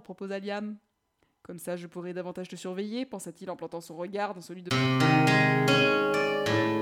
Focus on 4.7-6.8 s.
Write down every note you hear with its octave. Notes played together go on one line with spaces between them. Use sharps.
C3
D#3
G#3
C#4
D5
A2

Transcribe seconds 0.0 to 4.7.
proposa Liam. Comme ça, je pourrais davantage te surveiller, pensa-t-il en plantant son regard dans celui de